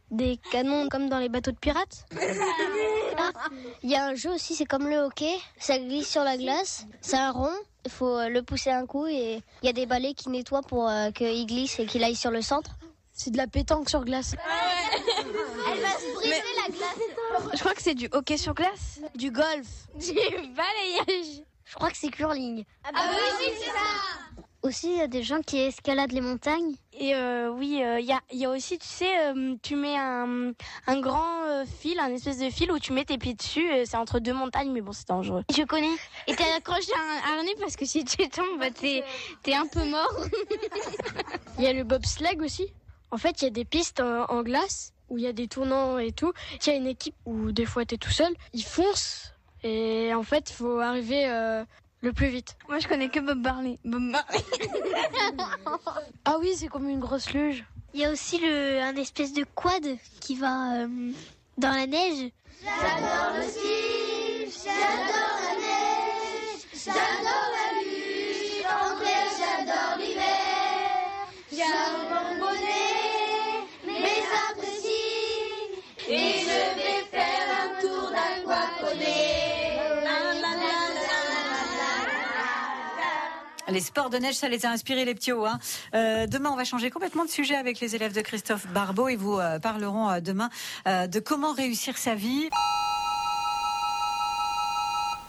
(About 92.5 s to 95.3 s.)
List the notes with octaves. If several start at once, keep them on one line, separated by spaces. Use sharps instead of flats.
G#5 A#5 E6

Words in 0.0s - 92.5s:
Des canons comme dans les bateaux de pirates Il y a un jeu aussi, c'est comme le hockey. Ça glisse sur la glace. C'est un rond. Il faut euh, le pousser un coup et il y a des balais qui nettoient pour euh, qu'il glisse et qu'il aille sur le centre. C'est de la pétanque sur glace. Elle va se briser la glace. Je crois que c'est du hockey sur glace, du golf, du balayage. Je crois que c'est curling. Ah, bah oui, c'est ça. Aussi, il y a des gens qui escaladent les montagnes. Et euh, oui, euh, il y, a, y, a, aussi, tu sais, euh, tu mets un, un grand fil, un espèce de fil où tu mets tes pieds dessus. c'est entre deux montagnes, mais bon, c'est dangereux. Je connais. Et t'es accroché à un harnais parce que si tu tombes, bah, t'es es un peu mort. Il y a le bobsleigh aussi. En fait, il y a des pistes en, glace où il y a des tournants et tout. Il y a une équipe où des fois t'es tout seul, ils foncent et en fait, il faut arriver euh, le plus vite. Moi, je connais que Bob Marley. Bob Marley. ah oui, c'est comme une grosse luge. Il y a aussi le, un espèce de quad qui va euh, dans la neige. J'adore le ski, j'adore la neige, j'adore la luge, en j'adore l'hiver, j'adore Les sports de neige, ça les a inspirés les petits hauts. Hein. Euh, demain, on va changer complètement de sujet avec les élèves de Christophe Barbeau et vous euh, parlerons euh, demain euh, de comment réussir sa vie.